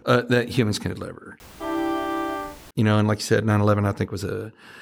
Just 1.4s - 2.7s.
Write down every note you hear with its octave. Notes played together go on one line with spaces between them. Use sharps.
D4 E4 G4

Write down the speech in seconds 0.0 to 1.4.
uh, that humans can deliver.